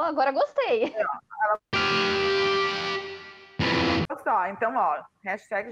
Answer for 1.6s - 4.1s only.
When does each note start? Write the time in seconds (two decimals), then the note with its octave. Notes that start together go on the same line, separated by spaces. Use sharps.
1.74 G4 F5
3.60 F2 E3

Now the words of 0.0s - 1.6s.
agora gostei. ela